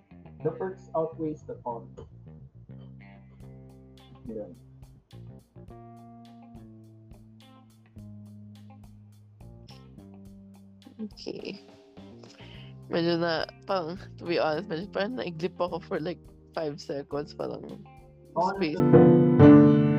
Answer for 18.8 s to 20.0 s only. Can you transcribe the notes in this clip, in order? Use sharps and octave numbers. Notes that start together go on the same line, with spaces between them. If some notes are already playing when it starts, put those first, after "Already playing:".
Already playing: D3 F3 B3 A4
D3 F3 B3
D3 A3 D4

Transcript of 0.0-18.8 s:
the perks outweighs the cons. Yun. Okay. Medyo na, parang, to be honest, medyo parang naiglip ako for like 5 seconds. Parang, Ako space.